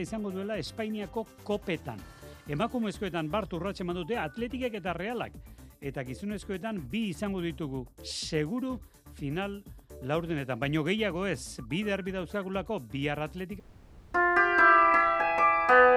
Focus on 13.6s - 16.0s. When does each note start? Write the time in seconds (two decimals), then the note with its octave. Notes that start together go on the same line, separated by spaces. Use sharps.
14.14 F4
14.36 G4
14.58 E4
14.94 E4
15.20 G#5
15.38 D6
15.69 B3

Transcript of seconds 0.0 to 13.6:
izango duela Espainiako kopetan. Emakumezkoetan bart urratxe mandute atletikek eta realak. Eta gizunezkoetan bi izango ditugu seguru final laurdenetan, baino gehiago ez, bi derbi dauzkagulako bihar atletik